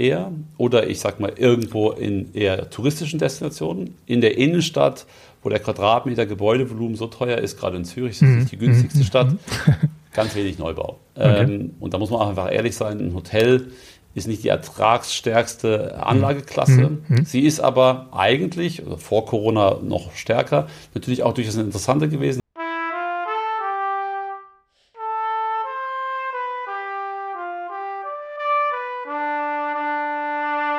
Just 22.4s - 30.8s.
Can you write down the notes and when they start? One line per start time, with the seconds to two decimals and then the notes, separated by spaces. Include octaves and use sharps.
22.58 E4
22.92 F4
23.26 A4
23.60 G4
24.97 A4
25.65 C5
26.33 B4
26.67 G4
27.35 F4
27.70 G4
28.04 D5
28.38 D5
28.72 B4
29.06 D4
29.75 D4